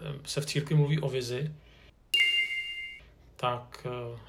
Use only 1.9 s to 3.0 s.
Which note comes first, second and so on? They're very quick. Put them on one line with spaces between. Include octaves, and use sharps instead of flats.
F7 C#7 C7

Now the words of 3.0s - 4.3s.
tak